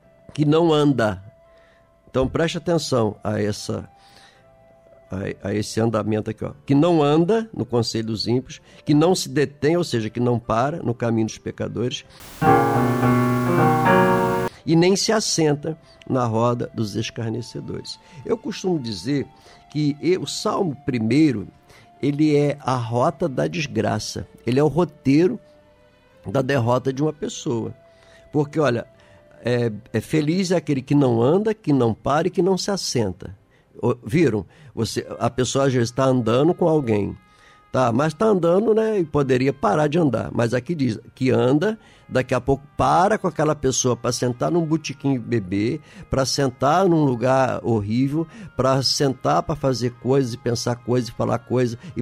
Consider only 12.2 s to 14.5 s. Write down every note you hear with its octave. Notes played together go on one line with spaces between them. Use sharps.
D#3
A#2 C#3
B2
B2
F3
B2 D#3
F#3 A#3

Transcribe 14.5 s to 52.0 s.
e nem se assenta na roda dos escarnecedores. Eu costumo dizer que o Salmo primeiro ele é a rota da desgraça, ele é o roteiro da derrota de uma pessoa. Porque, olha, é, é feliz é aquele que não anda, que não para e que não se assenta. Viram? Você, a pessoa vezes está andando com alguém, tá? Mas está andando, né? E poderia parar de andar. Mas aqui diz que anda, daqui a pouco para com aquela pessoa para sentar num botequim e beber, para sentar num lugar horrível, para sentar para fazer coisas e pensar coisas e falar coisas e